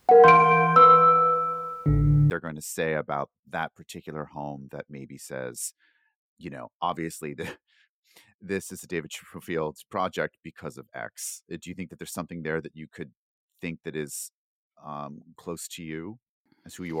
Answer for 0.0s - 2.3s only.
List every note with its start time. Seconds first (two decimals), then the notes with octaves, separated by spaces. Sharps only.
0.09 A#4 F#5
0.24 E3 F5 C6 G6 D7
0.76 B4 E6
1.86 A1 D3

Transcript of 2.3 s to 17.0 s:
they're going to say about that particular home that maybe says, you know, obviously the, this is a David Chipperfield project because of X. Uh, do you think that there's something there that you could think that is um, close to you as who you